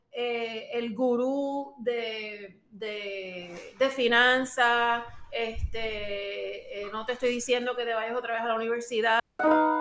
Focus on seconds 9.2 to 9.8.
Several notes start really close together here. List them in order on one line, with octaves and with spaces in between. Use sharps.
F#5 D#4 B4 F5